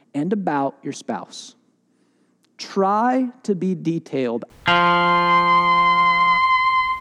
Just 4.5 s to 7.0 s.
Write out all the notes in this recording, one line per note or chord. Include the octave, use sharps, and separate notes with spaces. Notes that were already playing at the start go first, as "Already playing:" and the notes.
F3 C6